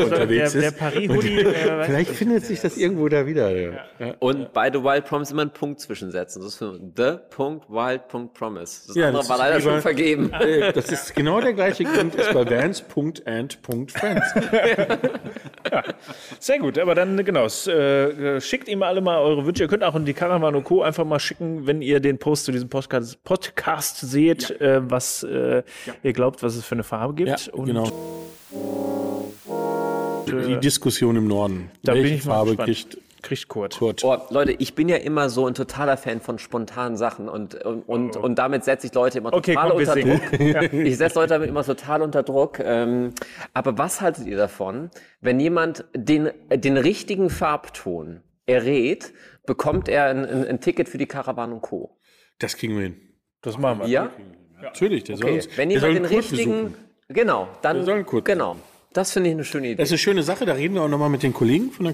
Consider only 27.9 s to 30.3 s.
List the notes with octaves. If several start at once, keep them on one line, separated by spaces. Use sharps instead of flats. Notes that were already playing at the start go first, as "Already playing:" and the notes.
Already playing: E2 E3 G#3 E4 A#4
G#2 G3 C#4
E3 G#3 C#4 F4 A#4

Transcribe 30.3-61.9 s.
äh, Die Diskussion im Norden. da Welche bin ich mal Farbe kriegt kriegt Kurt. Kurt? Oh, Leute, ich bin ja immer so ein totaler Fan von spontanen Sachen und, und, und, und damit setze ich Leute immer Okay, total komm, unter. Druck. Ich setze Leute damit immer total unter Druck. Ähm, aber was haltet ihr davon, wenn jemand den, den richtigen Farbton errät, bekommt er ein, ein, ein Ticket für die Caravan und Co. Das kriegen wir hin. Das machen wir. Ja? Natürlich, der soll Okay. uns, Wenn soll jemand den richtigen, besuchen. genau, dann, Wir sollen Kurt genau. Das finde ich eine schöne Idee. Das ist eine schöne Sache, da reden wir auch nochmal mit den Kollegen von der